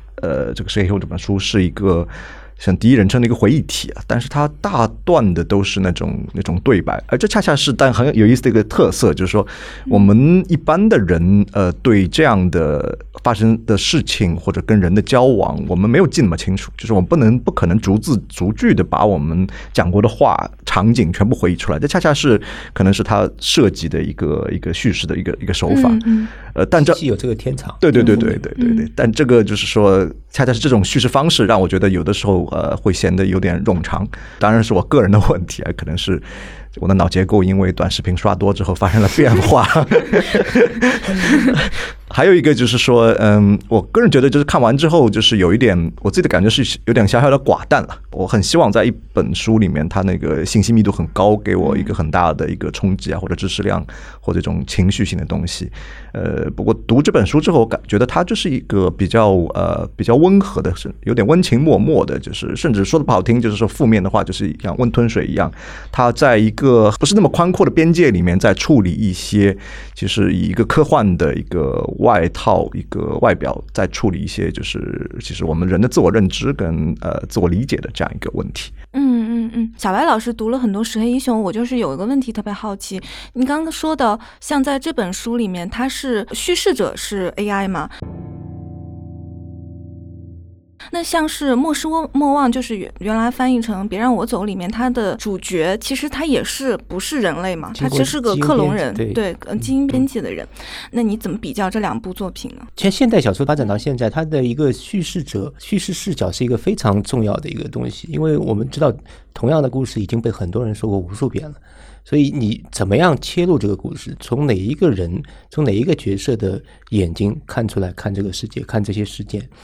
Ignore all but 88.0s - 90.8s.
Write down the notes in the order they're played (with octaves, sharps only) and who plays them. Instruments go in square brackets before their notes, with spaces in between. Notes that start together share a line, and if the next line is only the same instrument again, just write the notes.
[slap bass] F2 A2 D3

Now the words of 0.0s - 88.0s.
呃，这个石黑一雄这本书是一个。像第一人称的一个回忆体啊，但是它大段的都是那种那种对白，而这恰恰是但很有意思的一个特色，就是说我们一般的人呃对这样的发生的事情或者跟人的交往，我们没有记那么清楚，就是我们不能不可能逐字逐句的把我们讲过的话场景全部回忆出来，这恰恰是可能是他设计的一个一个叙事的一个一个手法，嗯嗯。呃，但这有这个天长，对对对对对对对嗯，但这个就是说，恰恰是这种叙事方式让我觉得有的时候呃会显得有点冗长，当然是我个人的问题啊，可能是我的脑结构因为短视频刷多之后发生了变化。还有一个就是说，嗯，我个人觉得就是看完之后，就是有一点我自己的感觉是有点小小的寡淡了。我很希望在一本书里面，它那个信息密度很高，给我一个很大的一个冲击啊，或者知识量，或者这种情绪性的东西。呃，不过读这本书之后，我感觉得它就是一个比较呃比较温和的，是有点温情脉脉的，就是甚至说的不好听，就是说负面的话，就是像温吞水一样。它在一个不是那么宽阔的边界里面，在处理一些，就是以一个科幻的一个外套、一个外表，在处理一些就是其实我们人的自我认知跟呃自我理解的这样一个问题。嗯嗯嗯，小白老师读了很多石黑英雄，我就是有一个问题特别好奇，你刚刚说的，像在这本书里面，它是叙事者是 AI 嘛？